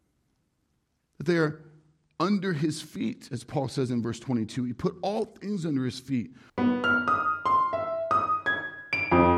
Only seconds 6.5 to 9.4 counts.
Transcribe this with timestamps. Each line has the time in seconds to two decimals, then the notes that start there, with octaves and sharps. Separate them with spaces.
6.58 B3
6.84 F6
7.08 D#6
7.46 C6
7.73 E5
8.11 D#6
8.46 G#6
8.93 D7
9.12 F2